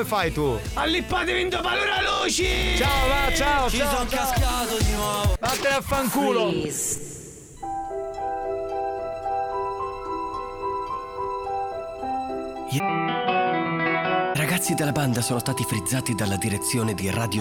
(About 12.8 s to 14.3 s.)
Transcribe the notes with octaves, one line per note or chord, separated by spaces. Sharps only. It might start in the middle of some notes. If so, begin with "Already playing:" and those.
Already playing: G3 G4
E3
B3
F#3 B3 F#4
E3
E4
E3
E4
E3 F#4
E4
F#3 B3 F#4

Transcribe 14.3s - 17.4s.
ragazzi della banda sono stati frizzati dalla direzione di Radio